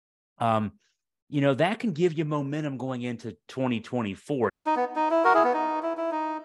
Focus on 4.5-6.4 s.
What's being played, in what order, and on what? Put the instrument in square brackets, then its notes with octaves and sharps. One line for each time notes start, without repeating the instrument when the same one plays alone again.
[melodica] D#4
B3
D#4
E4
F#4 A#4
E4 G#4
B3
D#4
E4
E4
D#4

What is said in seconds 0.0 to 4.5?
um, you know, that can give you momentum going into 2024.